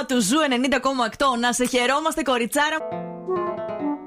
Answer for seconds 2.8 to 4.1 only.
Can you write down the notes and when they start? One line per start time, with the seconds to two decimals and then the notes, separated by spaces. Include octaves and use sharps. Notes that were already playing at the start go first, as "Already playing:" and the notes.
Already playing: A3 B3
2.92 F3
3.27 F#4
3.36 G#3 F4
3.47 A3
3.57 A3
3.68 G#3
3.79 F#3 D4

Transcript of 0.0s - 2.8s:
του Zoo 90,8. Να σε χαιρόμαστε, κοριτσάρα